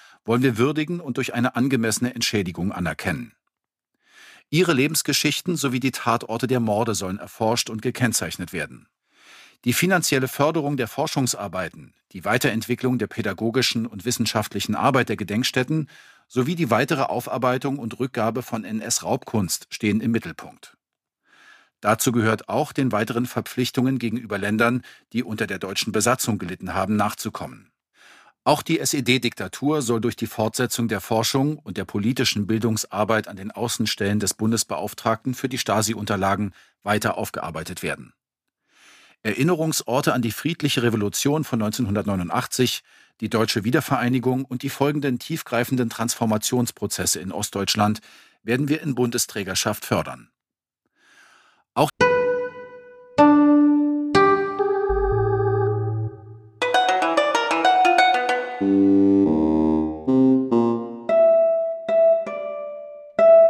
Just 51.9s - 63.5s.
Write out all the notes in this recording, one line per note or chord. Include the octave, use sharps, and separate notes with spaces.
B4
D4
G4
G4 G#4
G#1
A2
B4
F#5
F#3
E3
D5
A#4
E3
F#5
F4
F#5
B3
B3
G2
D#2
C3
A#2
E5
E5
D5
E5